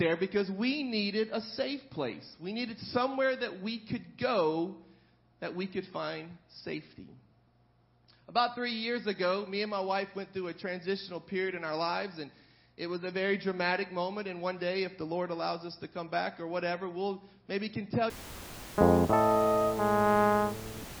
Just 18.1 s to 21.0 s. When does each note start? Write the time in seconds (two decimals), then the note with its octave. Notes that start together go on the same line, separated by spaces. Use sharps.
18.78 F2 G#3
19.09 A2 A4 D#5
19.78 G#3